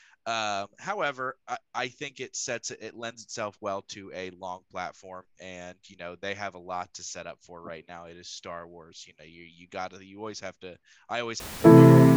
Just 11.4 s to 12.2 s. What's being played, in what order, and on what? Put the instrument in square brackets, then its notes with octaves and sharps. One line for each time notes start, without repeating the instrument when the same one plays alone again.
[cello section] C3 [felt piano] E3 A3 E4 A4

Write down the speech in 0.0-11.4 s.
um however i, I think it sets it lends itself well to a long platform and you know they have a lot to set up for right now. It is star wars you know you you gotta you always have to i always